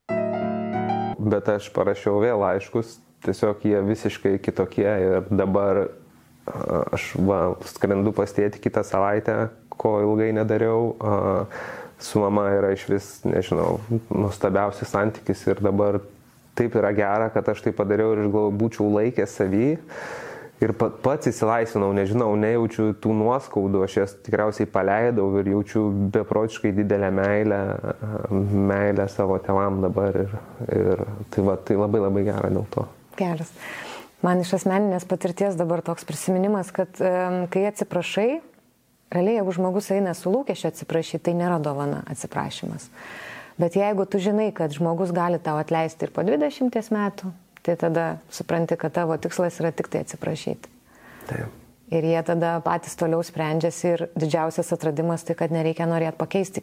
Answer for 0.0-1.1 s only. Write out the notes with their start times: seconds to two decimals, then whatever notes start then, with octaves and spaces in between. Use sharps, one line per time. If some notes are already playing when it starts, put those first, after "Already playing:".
0.09 A2 F#3 E5
0.17 D#5
0.33 F5
0.41 A2 F#3
0.73 A2 F#3 F#5
0.89 G5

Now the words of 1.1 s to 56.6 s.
bet aš parašiau vėl laiškus tiesiog jie visiškai kitokie ir dabar aš va, skrendu pas tėti kitą savaitę, ko ilgai nedariau. Su mama yra iš vis, nežinau, nuostabiausias santykis ir dabar taip yra gera, kad aš tai padariau ir aš galvoju, būčiau laikęs savį. Ir pats įsilaisvinau, nežinau, nejaučiu tų nuoskaudų, aš jas tikriausiai paleidau ir jaučiu beprotiškai didelę meilę, meilę savo tevam dabar. Ir, ir tai, va, tai labai labai gera dėl to geras. Man iš asmeninės patirties dabar toks prisiminimas, kad kai atsiprašai, realiai jeigu žmogus eina su lūkesčiu atsiprašyti, tai nėra dovana atsiprašymas. Bet jeigu tu žinai, kad žmogus gali tau atleisti ir po 20 metų, tai tada supranti, kad tavo tikslas yra tik tai atsiprašyti. Taip. Ir jie tada patys toliau sprendžiasi ir didžiausias atradimas tai, kad nereikia norėti pakeisti